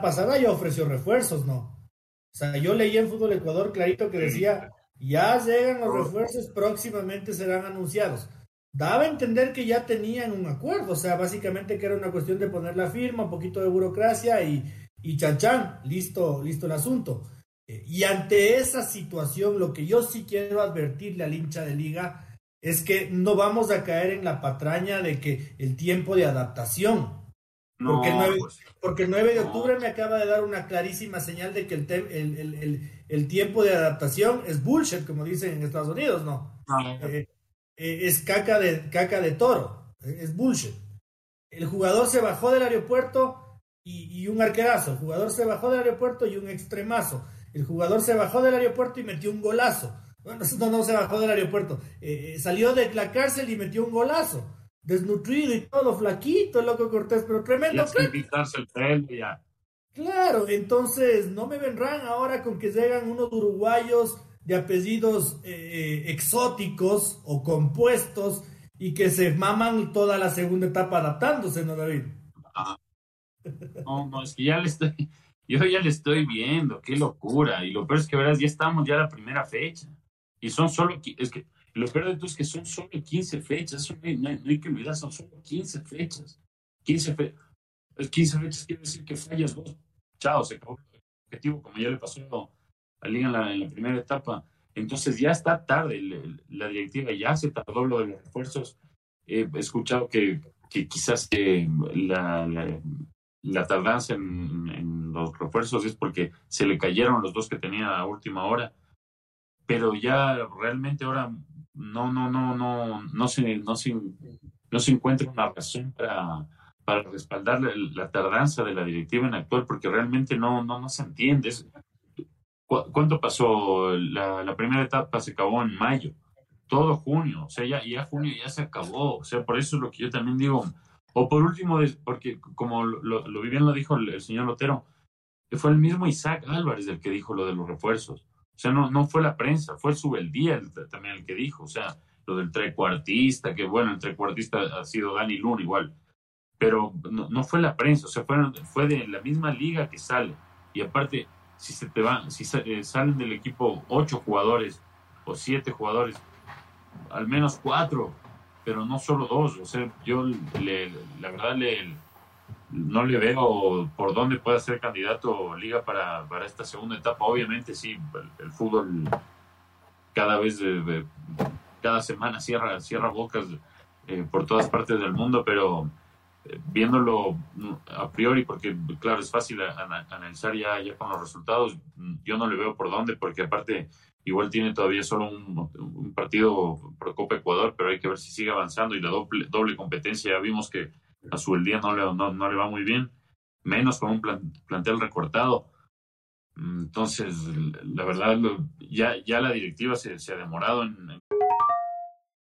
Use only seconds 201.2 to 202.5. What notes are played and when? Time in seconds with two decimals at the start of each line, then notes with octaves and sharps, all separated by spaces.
201.31 G#4
201.41 F#5
201.50 A#5
201.60 D6
201.69 F5